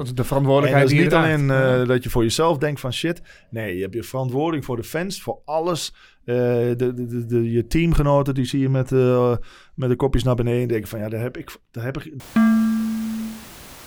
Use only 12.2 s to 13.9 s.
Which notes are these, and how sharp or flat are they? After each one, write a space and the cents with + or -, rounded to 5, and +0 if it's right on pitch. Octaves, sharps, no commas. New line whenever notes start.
A3 +15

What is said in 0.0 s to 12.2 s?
Dat is de En verantwoordelijkheid dat is niet alleen eh, dat je voor jezelf denkt van shit. Nee, je hebt je verantwoording voor de fans, voor alles. Eh, de, de, de, de- je teamgenoten, die zie je met, eh, met de kopjes naar beneden. Denken van ja, daar heb ik, daar heb ik.